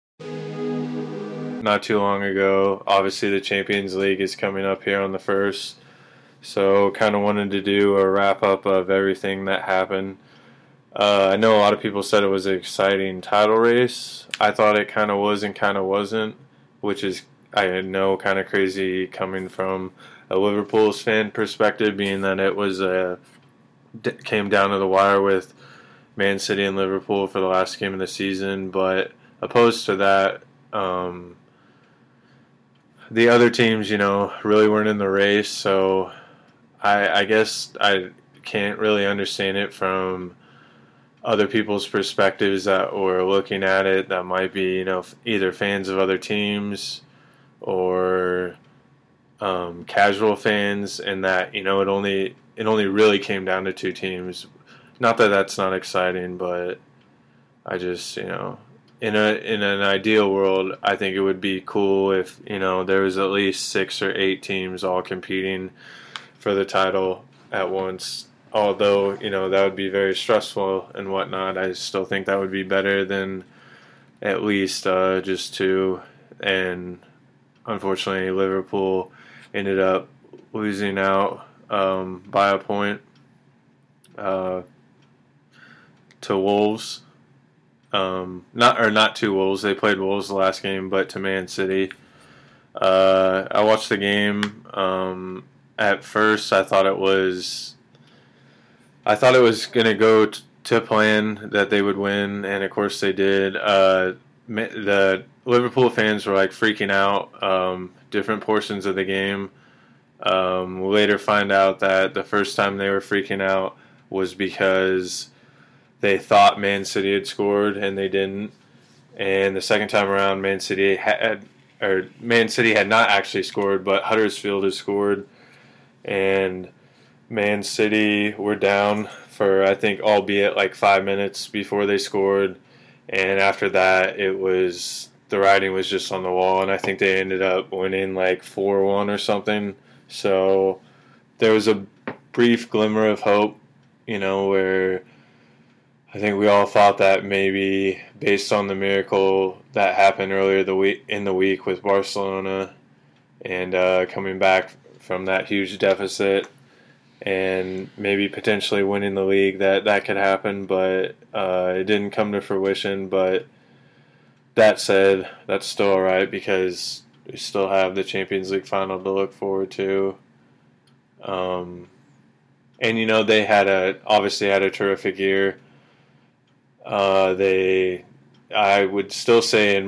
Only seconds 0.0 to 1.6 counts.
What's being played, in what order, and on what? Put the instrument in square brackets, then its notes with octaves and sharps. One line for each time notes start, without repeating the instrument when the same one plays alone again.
[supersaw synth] D#3 G#3 B3 [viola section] G#4
[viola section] G#4
G4
G4